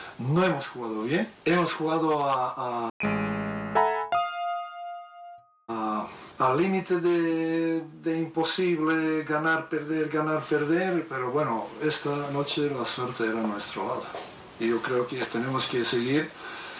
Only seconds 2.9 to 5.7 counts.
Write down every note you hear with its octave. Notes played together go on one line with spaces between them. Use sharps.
A1 G#3 D7 D#7
A4 E5 F#5 G#5 A#5 B5
F5 D#6